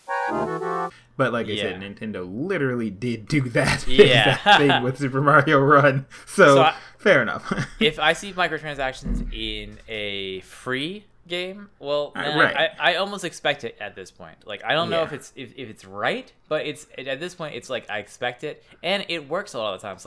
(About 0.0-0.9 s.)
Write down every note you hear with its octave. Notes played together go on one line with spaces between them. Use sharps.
B4 C#5 G5 G#5 A#5
D#2 C3 A3 D#4 F4 G#4
E3 F#4 A4
F3 F#4 G4 A4